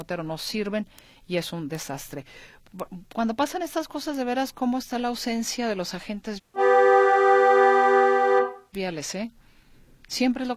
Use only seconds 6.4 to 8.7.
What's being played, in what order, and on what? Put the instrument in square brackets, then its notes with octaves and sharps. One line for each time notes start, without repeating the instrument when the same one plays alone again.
[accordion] B3 G4